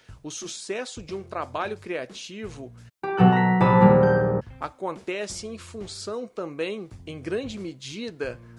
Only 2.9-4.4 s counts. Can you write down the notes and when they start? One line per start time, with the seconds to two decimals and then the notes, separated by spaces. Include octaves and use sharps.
3.03 G4
3.17 B2 F#3 A4 F#6
3.32 A#5 B6
3.60 A#1 C3 A5 B5 B6 D#7
3.80 D#2 G3 A#3
4.03 G6